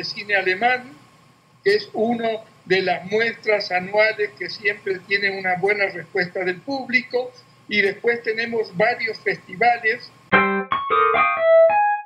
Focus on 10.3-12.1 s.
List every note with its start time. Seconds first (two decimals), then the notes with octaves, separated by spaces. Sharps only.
10.33 G3 C5 G5 E6
10.72 C#6
10.90 A4 A#4 C5 D6 D#6
11.14 F5 G5 C#6 D#6
11.37 E5
11.70 G#5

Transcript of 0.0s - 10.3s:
Cine Alemán, que es una de las muestras anuales que siempre tiene una buena respuesta del público, y después tenemos varios festivales